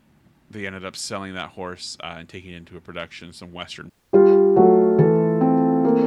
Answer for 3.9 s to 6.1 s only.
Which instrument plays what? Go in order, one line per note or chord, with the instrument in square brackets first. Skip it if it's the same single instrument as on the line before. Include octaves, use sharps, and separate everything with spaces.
[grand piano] G3 G4 [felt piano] F4
[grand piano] F#3 F#4 [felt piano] A3
[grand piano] E3 E4 [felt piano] A4
[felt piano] C4
A#3